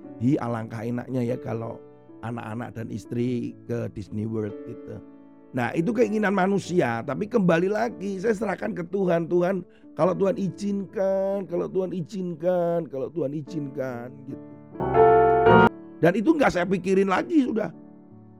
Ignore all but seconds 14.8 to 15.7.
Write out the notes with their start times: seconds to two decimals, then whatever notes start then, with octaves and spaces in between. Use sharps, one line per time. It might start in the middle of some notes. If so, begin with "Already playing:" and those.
Already playing: C2 C3 F#3 F#4
14.94 F4 A4
15.46 A#2 F3 A3 F#4 A#4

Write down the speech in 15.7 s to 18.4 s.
Dan itu nggak saya pikirin lagi sudah.